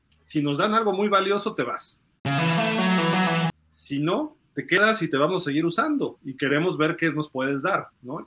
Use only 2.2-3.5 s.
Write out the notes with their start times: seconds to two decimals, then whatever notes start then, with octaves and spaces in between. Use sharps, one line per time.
2.26 C#3
2.38 E3
2.58 A3
2.78 F#3
2.98 E3
3.13 F#3
3.27 E3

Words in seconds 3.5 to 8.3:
si no, te quedas y te vamos a seguir usando y queremos ver qué nos puedes dar, ¿no?